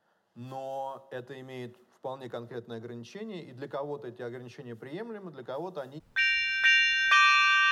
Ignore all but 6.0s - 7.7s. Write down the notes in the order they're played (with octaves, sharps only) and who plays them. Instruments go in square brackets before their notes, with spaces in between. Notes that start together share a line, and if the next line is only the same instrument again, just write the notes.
[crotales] G6 A#6 D7 F7
G6 A#6 D7 F7
D6 G6 A#6 D#7 G7